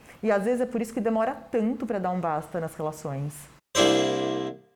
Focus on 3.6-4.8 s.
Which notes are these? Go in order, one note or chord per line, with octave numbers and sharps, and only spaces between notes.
C2 A#3 D4 E4 C5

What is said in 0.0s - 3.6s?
E às vezes é por isso que demora tanto para dar um basta nas relações.